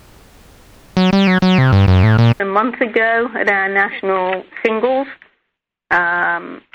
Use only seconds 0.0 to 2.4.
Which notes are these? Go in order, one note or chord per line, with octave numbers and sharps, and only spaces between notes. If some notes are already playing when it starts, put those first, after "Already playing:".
F#3
G3
F#3
F#3
C3
G2
F#2
A2
A#2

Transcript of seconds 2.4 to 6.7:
a month ago at our national singles, um,